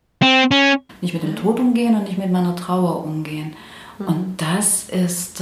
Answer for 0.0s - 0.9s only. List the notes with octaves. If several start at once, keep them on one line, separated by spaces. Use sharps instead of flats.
C4
C#4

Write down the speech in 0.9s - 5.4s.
Nicht mit dem Tod umgehen und nicht mit meiner Trauer umgehen. Mhm. Und das ist...